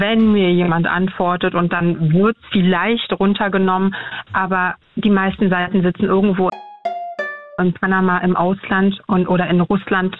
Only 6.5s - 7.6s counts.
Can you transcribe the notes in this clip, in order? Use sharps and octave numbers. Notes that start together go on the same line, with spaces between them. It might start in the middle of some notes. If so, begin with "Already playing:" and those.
G#5
F5
D5